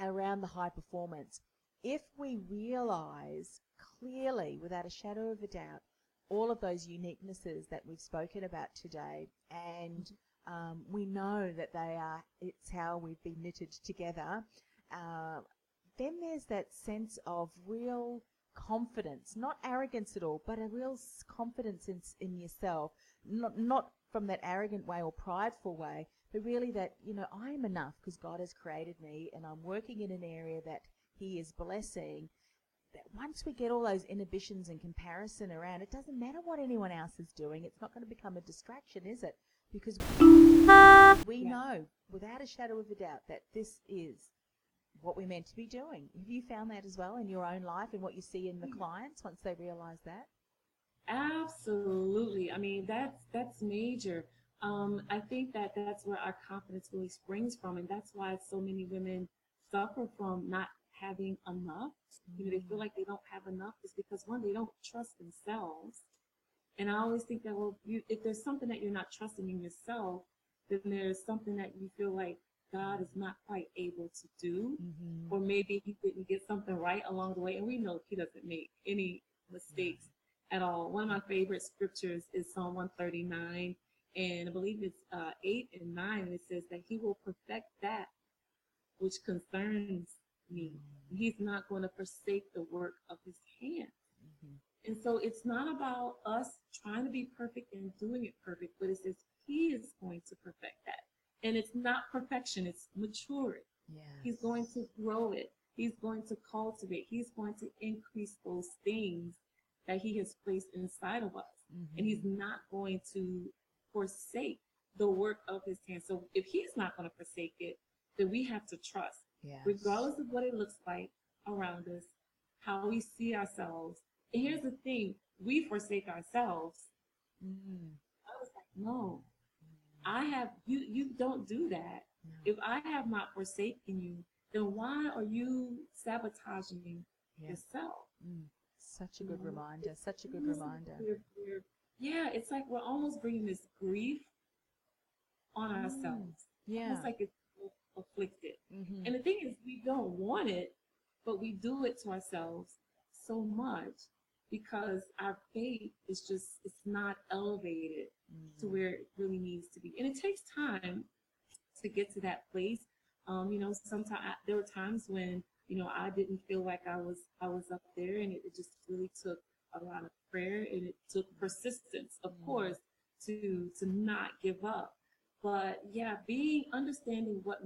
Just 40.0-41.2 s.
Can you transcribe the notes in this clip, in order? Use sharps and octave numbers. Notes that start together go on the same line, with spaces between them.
D4 E4
G4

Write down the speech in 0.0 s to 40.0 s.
around the high performance, if we realize clearly, without a shadow of a doubt, all of those uniquenesses that we've spoken about today, and um, we know that they are, it's how we've been knitted together, uh, then there's that sense of real confidence, not arrogance at all, but a real confidence in, in yourself, not, not from that arrogant way or prideful way, but really that, you know, I am enough because God has created me and I'm working in an area that He is blessing. That once we get all those inhibitions and comparison around, it doesn't matter what anyone else is doing. It's not going to become a distraction, is it? Because